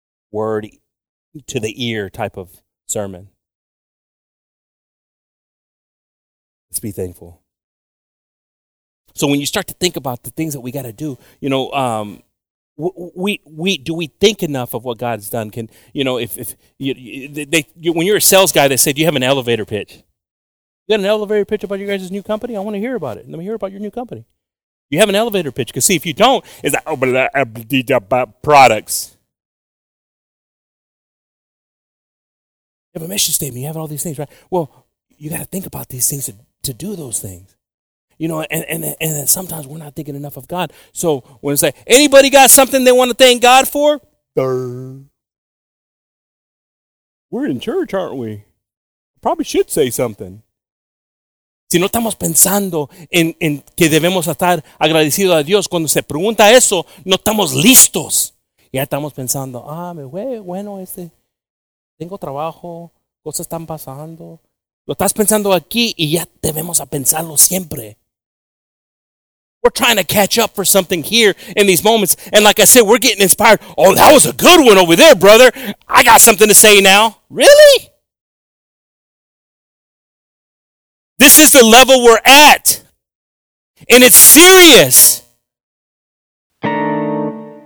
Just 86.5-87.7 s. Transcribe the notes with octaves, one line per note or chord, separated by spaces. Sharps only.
D#3 A3 D4 A#5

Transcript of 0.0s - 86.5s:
word to the ear type of sermon. Let's be thankful. So when you start to think about the things that we got to do, you know, um, we we do we think enough of what God's done? Can you know if if you, they, you, when you're a sales guy, they say, "Do you have an elevator pitch?" Got an elevator pitch about your guys' new company? I want to hear about it. Let me hear about your new company. You have an elevator pitch because see, if you don't, is that oh, uh, products. You have a mission statement. You have all these things, right? Well, you got to think about these things to, to do those things. You know, and, and, and sometimes we're not thinking enough of God. So when it's like, anybody got something they want to thank God for? We're in church, aren't we? Probably should say something. Si no estamos pensando en, en, que debemos estar agradecidos a Dios, cuando se pregunta eso, no estamos listos. Ya estamos pensando, ah, me fue bueno este, tengo trabajo, cosas están pasando. Lo estás pensando aquí y ya debemos a pensarlo siempre. We're trying to catch up for something here in these moments. And like I said, we're getting inspired. Oh, that was a good one over there, brother. I got something to say now. Really? This is the level we're at. And it's serious.